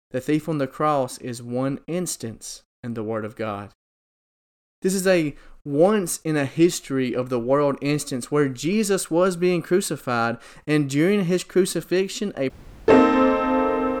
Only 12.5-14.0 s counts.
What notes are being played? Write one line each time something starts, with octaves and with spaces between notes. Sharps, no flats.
A#3 C4 D#4 A4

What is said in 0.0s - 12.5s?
the thief on the cross is one instance in the Word of God. This is a once in a history of the world instance where Jesus was being crucified, and during his crucifixion, a